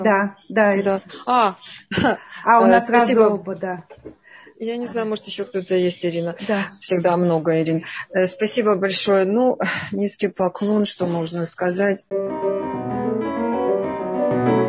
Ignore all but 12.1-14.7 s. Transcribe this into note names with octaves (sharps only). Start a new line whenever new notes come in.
G3
C4 D#4
G3
C4 D#4
B2
G#3 B3
A3
C#4 E4
A#3
C#4 F#4 B4
G3
C4 D#4
F#3
B3 D4
B2
F#3 A3 C#4 E4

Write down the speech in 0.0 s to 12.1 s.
Да, да. да. А, а у нас спасибо. сразу оба, да. Я не знаю, может, еще кто-то есть, Ирина. Да. Всегда много, Ирин. Э, спасибо большое. Ну, низкий поклон, что можно сказать.